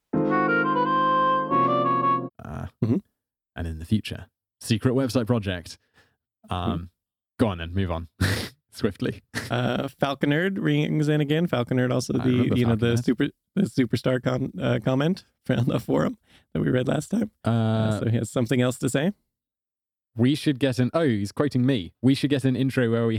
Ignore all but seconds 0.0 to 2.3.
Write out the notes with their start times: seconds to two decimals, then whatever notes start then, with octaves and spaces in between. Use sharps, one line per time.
0.13 D#3 G#3 C4 F4 A4
0.30 F#4
0.48 A#4
0.64 C5
0.75 B4
0.85 C5
1.50 C3 F3 A#3 C#4 F#4 C#5
1.67 D5
1.84 C#5
2.02 C#5